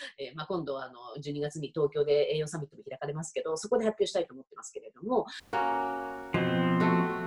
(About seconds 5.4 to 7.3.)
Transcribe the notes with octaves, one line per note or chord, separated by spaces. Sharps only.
A#3 C#4 F#4
B2 F3 C4
A3 F#4